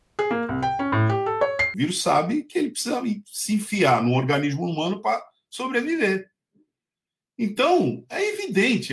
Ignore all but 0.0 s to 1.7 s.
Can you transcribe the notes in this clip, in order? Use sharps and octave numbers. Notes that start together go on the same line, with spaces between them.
G#4
A#3
C2
G5
C#4
A2
G4
A4
C#5
C7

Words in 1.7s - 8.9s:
vírus sabe que ele precisa se enfiar no organismo humano para sobreviver. Então, é evidente,